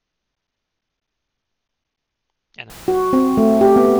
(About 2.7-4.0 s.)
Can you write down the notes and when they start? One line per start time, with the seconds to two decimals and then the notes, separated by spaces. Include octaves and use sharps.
2.88 F#4
3.13 C4
3.37 A3
3.61 G4
3.76 B3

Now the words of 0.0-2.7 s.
And